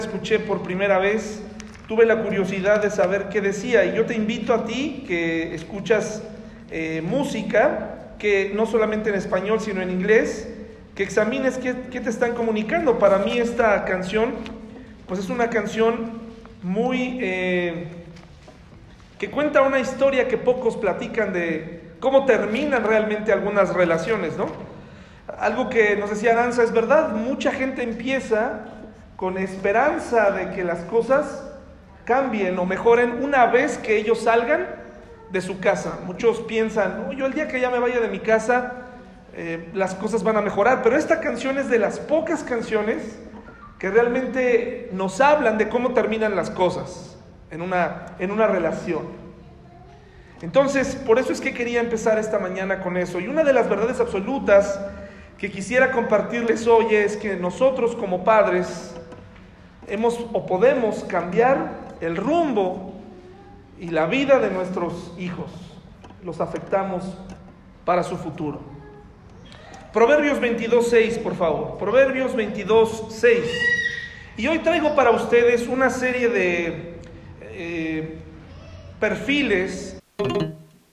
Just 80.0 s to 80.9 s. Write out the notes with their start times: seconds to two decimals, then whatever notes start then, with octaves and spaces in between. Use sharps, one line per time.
80.20 G#3
80.25 B2
80.30 F4
80.35 G#3
80.40 D#3